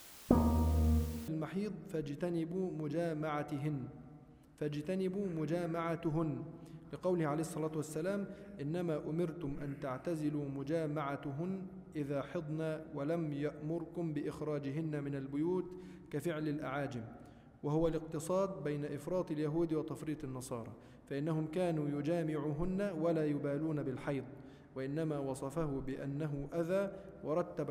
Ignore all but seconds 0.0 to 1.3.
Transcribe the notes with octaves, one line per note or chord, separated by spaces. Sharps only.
D#2 A#3 B3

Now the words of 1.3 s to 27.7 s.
المحيض فاجتنبوا مجامعتهن. فاجتنبوا مجامعتهن. لقوله عليه الصلاة والسلام إنما أمرتم أن تعتزلوا مجامعتهن إذا حضن ولم يأمركم بإخراجهن من البيوت كفعل الأعاجم. وهو الاقتصاد بين إفراط اليهود وتفريط النصارى. فإنهم كانوا يجامعهن ولا يبالون بالحيض. وإنما وصفه بأنه أذى ورتب